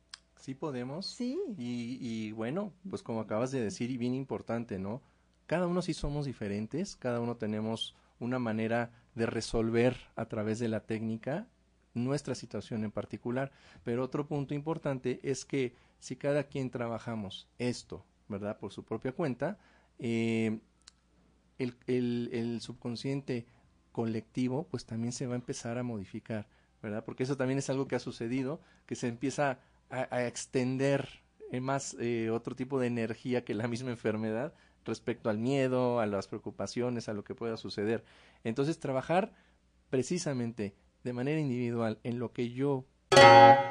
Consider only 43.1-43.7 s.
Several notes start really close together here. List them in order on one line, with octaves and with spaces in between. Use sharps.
F#3 C#4 A#2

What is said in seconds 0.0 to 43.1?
Sí podemos. Sí. Y, y bueno, pues como acabas de decir, y bien importante, ¿no? Cada uno sí somos diferentes, cada uno tenemos una manera de resolver a través de la técnica nuestra situación en particular. Pero otro punto importante es que si cada quien trabajamos esto, ¿verdad? Por su propia cuenta, eh, el, el, subconsciente colectivo pues también se va a empezar a modificar ¿verdad? Porque eso también es algo que ha sucedido, que se empieza a, extender en más eh, otro tipo de energía que la misma enfermedad respecto al miedo, a las preocupaciones, a lo que pueda suceder. Entonces, trabajar precisamente de manera individual en lo que yo